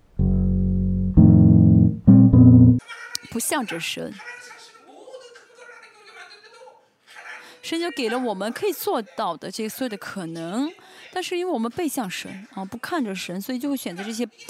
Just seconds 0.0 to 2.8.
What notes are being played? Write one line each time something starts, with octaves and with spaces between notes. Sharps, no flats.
F#1
F2 A2 D#3
A#2 G3 C4
F2 A#2 B3 C4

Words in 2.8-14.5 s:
不向着神。神就给了我们可以做到的这些所有的可能，但是因为我们背向神啊，不看着神，所以就会选择这些